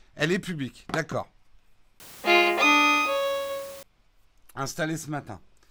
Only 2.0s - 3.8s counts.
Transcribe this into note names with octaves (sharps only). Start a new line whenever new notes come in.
G#3 F4
D4 D#6
C#5